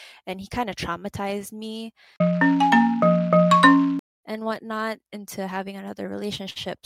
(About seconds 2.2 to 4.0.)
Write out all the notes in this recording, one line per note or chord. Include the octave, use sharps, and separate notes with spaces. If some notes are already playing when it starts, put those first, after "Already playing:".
Already playing: F3
C#4
G#5
A#3 A#5
F3
F3
C#6
C#4 C6